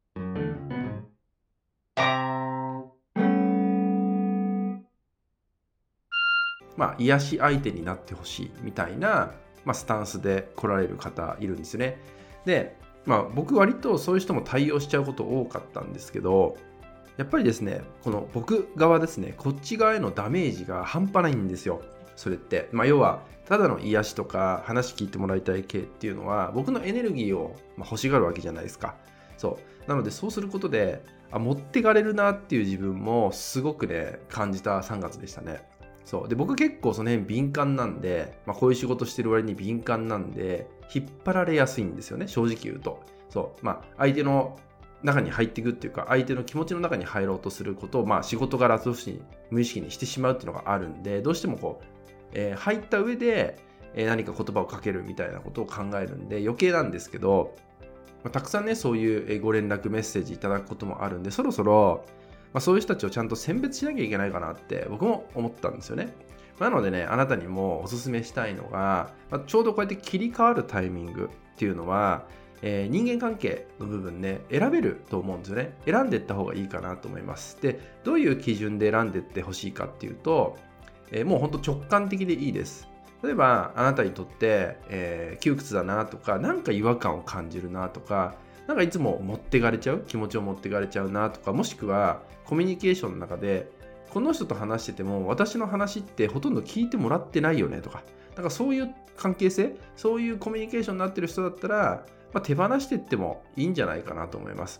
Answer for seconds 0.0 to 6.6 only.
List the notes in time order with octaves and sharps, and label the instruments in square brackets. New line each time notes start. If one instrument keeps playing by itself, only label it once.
[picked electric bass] F#2
E2 D3 A3
C#2
D1 C#2 B2 B3
B1 G#2
[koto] C3 [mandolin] E5 A#5 D6
[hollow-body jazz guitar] G3 A3 B3 C#4
[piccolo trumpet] F6